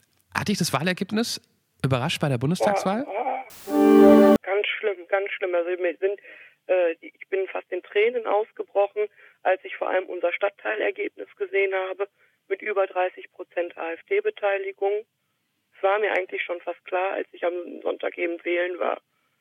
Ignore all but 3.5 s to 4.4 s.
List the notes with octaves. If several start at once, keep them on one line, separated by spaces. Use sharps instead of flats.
A3 D4 G4 D5